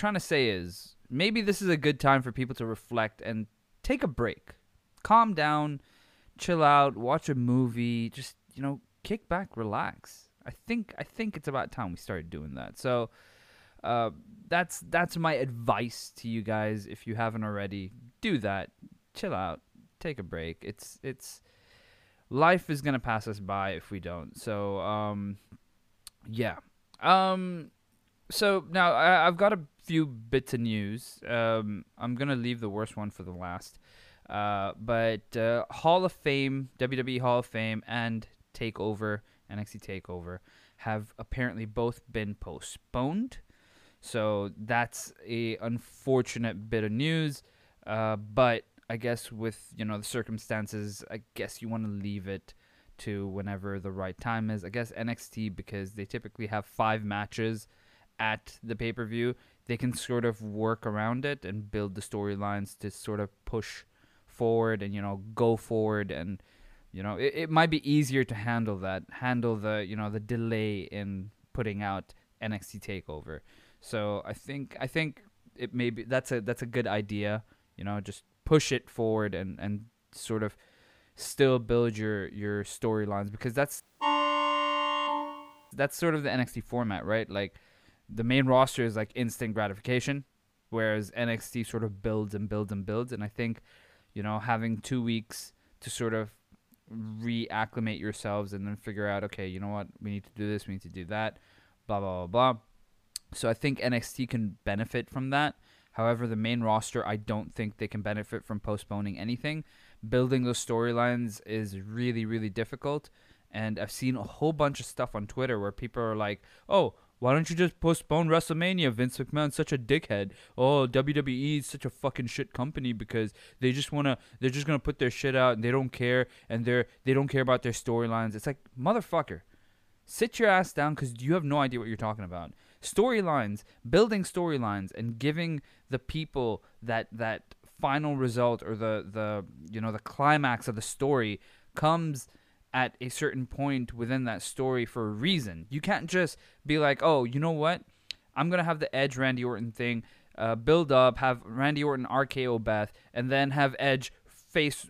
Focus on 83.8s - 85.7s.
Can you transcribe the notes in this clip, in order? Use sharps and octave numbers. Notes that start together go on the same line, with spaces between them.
D4 A#5 C6 C#6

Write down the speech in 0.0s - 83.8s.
trying to say is maybe this is a good time for people to reflect and take a break, calm down, chill out, watch a movie, just you know kick back, relax. I think I think it's about time we started doing that. So. Uh, that's that's my advice to you guys. If you haven't already, do that. Chill out. Take a break. It's it's life is gonna pass us by if we don't. So um, yeah. Um, so now I, have got a few bits of news. Um, I'm gonna leave the worst one for the last. Uh, but uh, Hall of Fame, WWE Hall of Fame, and Takeover, NXT Takeover, have apparently both been postponed. So that's a unfortunate bit of news. Uh, but I guess with you know the circumstances, I guess you want to leave it to whenever the right time is. I guess NXT because they typically have five matches at the pay per view, they can sort of work around it and build the storylines to sort of push forward and you know go forward and you know it, it might be easier to handle that handle the you know the delay in putting out NXT takeover. So I think I think it may be that's a that's a good idea. You know, just push it forward and and sort of still build your your storylines because that's